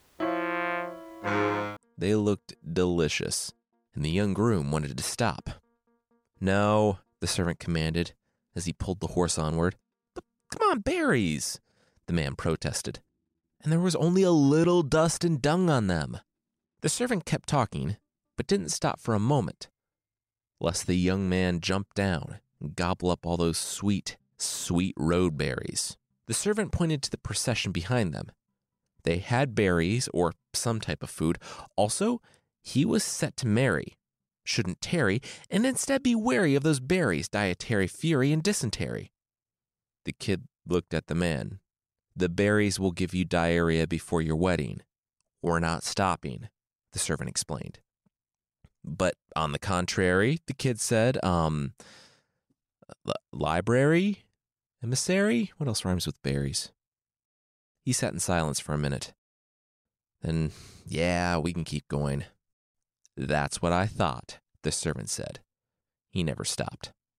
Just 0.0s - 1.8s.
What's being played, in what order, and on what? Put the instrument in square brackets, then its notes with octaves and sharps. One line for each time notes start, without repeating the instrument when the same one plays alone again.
[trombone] F3 [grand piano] E4 F4 C#5
[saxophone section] G#2 [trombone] F3